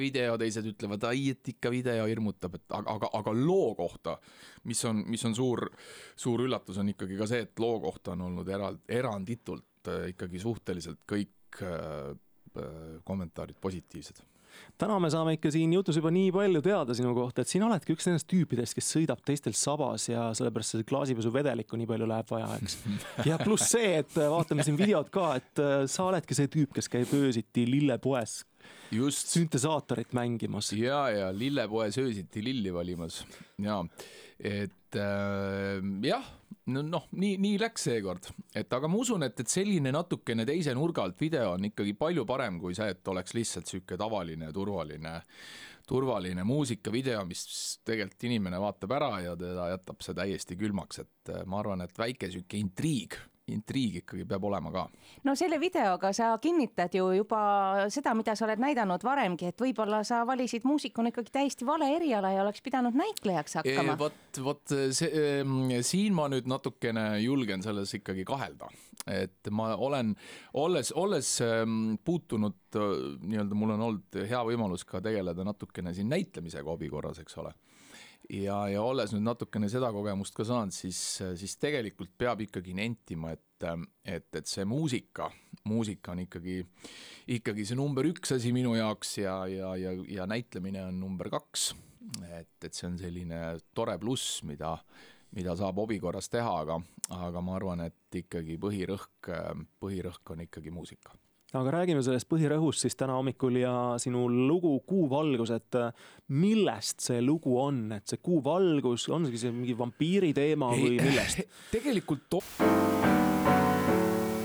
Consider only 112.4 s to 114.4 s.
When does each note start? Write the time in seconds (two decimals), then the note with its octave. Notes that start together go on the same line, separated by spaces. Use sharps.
112.59 G2 E3 A3 C4 D#4
113.02 D#2 D#3 G3 B3
113.45 F#2 D3 F#3 B3
113.87 A2 F#3 A3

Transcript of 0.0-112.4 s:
video, teised ütlevad, ai, et ikka video hirmutab, et aga, aga, aga loo kohta, mis on, mis on suur, suur üllatus, on ikkagi ka see, et loo kohta on olnud era-, eranditult äh, ikkagi suhteliselt kõik äh, kommentaarid positiivsed täna me saame ikka siin jutus juba nii palju teada sinu kohta, et sina oledki üks nendest tüüpidest, kes sõidab teistel sabas ja sellepärast seda klaasipesuvedelikku nii palju läheb vaja, eks. ja pluss see, et vaatame siin videot ka, et äh, sa oledki see tüüp, kes käib öösiti lillepoes just. süntesaatorit mängimas. ja, ja lillepoes öösiti lilli valimas ja, et äh, jah no noh, nii, nii läks seekord, et aga ma usun, et, et selline natukene teise nurga alt video on ikkagi palju parem kui see, et oleks lihtsalt sihuke tavaline turvaline, turvaline muusikavideo, mis tegelikult inimene vaatab ära ja teda jätab see täiesti külmaks, et ma arvan, et väike sihuke intriig intriig ikkagi peab olema ka. no selle videoga sa kinnitad ju juba seda, mida sa oled näidanud varemgi, et võib-olla sa valisid muusikuna ikkagi täiesti vale eriala ja oleks pidanud näitlejaks hakkama. vot, vot see, ehm, siin ma nüüd natukene julgen selles ikkagi kahelda, et ma olen, olles, olles ehm, puutunud nii-öelda, mul on olnud hea võimalus ka tegeleda natukene siin näitlemisega hobi korras, eks ole ja, ja olles nüüd natukene seda kogemust ka saanud, siis, siis tegelikult peab ikkagi nentima, et, et, et see muusika, muusika on ikkagi, ikkagi see number üks asi minu jaoks ja, ja, ja, ja näitlemine on number kaks. et, et see on selline tore pluss, mida, mida saab hobi korras teha, aga, aga ma arvan, et ikkagi põhirõhk, põhirõhk on ikkagi muusika aga räägime sellest põhirõhust siis täna hommikul ja sinu lugu Kuuvalgus, et äh, millest see lugu on, et see kuuvalgus, on see mingi vampiiri teema või millest? tegelikult